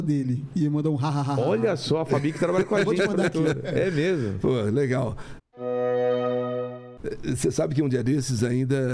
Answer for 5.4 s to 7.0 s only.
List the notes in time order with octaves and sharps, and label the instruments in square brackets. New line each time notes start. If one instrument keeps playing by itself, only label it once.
[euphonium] B2 [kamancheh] B3 D#5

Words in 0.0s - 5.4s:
dele. E mandou um hahaha. Olha só, a Fabi que trabalha com a Vou te gente. mandar aqui. produtora. É mesmo. Pô, legal.